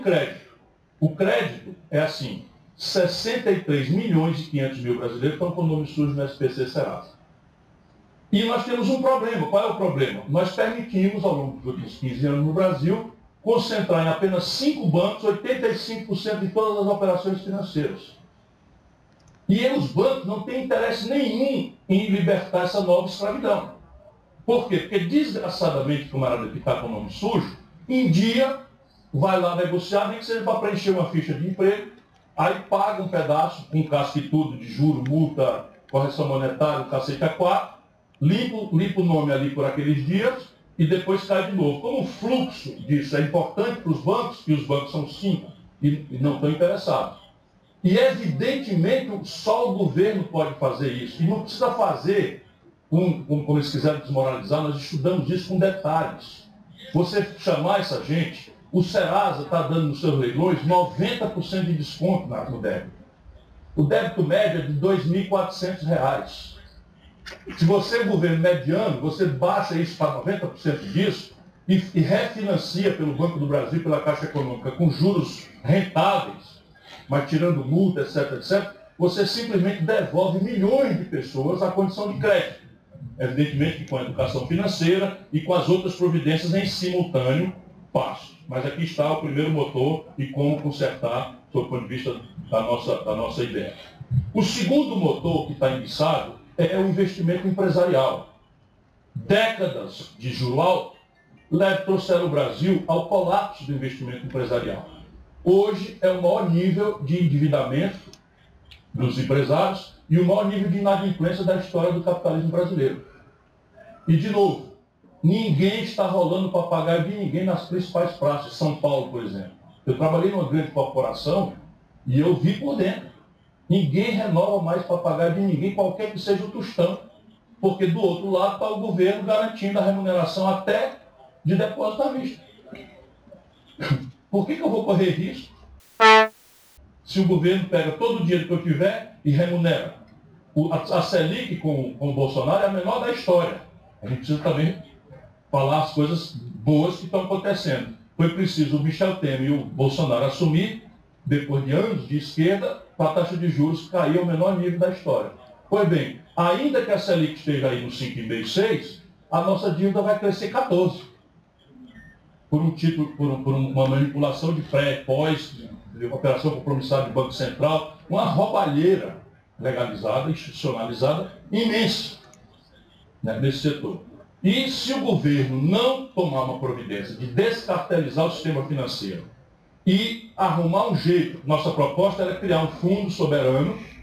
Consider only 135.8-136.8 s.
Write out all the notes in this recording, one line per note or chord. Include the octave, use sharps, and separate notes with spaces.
A3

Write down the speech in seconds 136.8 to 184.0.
se o governo pega todo o dinheiro que eu tiver e remunera? O, a, a Selic com, com o Bolsonaro é a menor da história. A gente precisa também falar as coisas boas que estão acontecendo. Foi preciso o Michel Temer e o Bolsonaro assumir, depois de anos de esquerda, para a taxa de juros cair ao menor nível da história. Pois bem, ainda que a Selic esteja aí no 5,5, 6, a nossa dívida vai crescer 14. Por um título, por, por uma manipulação de pré, pós, de operação compromissada de Banco Central, uma roubalheira legalizada, institucionalizada, imensa né, nesse setor. E se o governo não tomar uma providência de descartelizar o sistema financeiro, e arrumar um jeito. Nossa proposta era criar um fundo soberano,